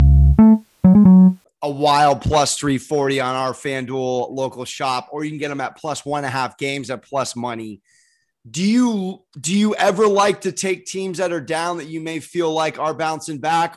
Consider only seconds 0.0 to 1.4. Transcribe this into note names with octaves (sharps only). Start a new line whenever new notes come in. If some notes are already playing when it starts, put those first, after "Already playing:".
Already playing: C#2 C#3
A3
F#3
G#3
F#3